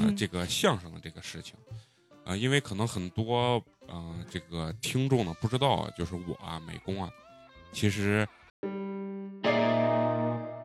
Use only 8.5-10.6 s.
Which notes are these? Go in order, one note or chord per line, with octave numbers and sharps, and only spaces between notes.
G3
A#2 D#4 G#4 D5 E5 C7